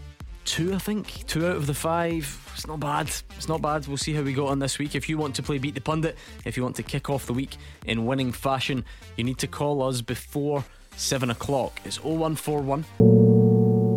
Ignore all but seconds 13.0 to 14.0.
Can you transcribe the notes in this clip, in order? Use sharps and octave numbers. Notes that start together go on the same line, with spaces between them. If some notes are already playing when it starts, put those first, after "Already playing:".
Already playing: A#2 F#3 A3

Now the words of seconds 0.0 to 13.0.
Two, I think. Two out of the five. It's not bad. It's not bad. We'll see how we go on this week. If you want to play Beat the Pundit, if you want to kick off the week in winning fashion, you need to call us before seven o'clock. It's 0141